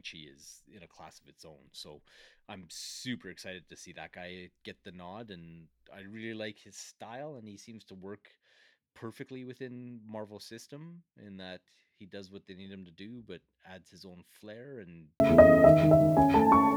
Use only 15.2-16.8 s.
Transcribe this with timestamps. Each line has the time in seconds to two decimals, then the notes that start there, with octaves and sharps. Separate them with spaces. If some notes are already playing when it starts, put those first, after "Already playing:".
Already playing: C#3 A3 E5
15.29 E2
15.38 D#5
15.46 E2
15.64 D#3 E5
15.82 D#3
15.91 E5
16.00 D#3
16.17 C#4 G#5
16.34 A3 A5
16.52 C#4 C#6